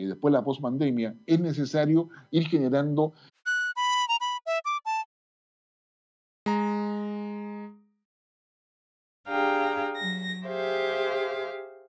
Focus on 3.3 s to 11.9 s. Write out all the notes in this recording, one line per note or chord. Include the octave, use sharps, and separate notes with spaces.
F#6
B5
A#5
B5
E5
D6
A5
G#3 A#5
D4 G4 G#4 F5 G5 A#5
F#3 A#6
G4 G#4 C5 E5 F5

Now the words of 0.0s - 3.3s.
y después la postpandemia, es necesario ir generando